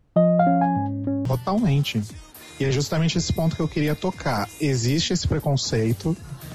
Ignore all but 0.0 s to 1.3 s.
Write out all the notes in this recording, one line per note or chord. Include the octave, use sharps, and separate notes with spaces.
F3 D#5
F5
C#4
G#5
G#2
C#4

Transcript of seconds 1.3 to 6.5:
Totalmente. E é justamente esse ponto que eu queria tocar. Existe esse preconceito